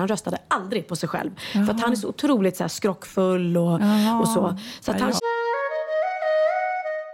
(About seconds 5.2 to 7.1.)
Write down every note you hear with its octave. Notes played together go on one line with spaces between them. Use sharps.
A#4
C#5
D#5
D#5
F#5
F#5
D#5
F#5
D#5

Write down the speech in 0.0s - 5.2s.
Han röstade aldrig på sig själv. För att han är så otroligt så här, skrockfull och, Jaha. och så. Så att Ja, han ja.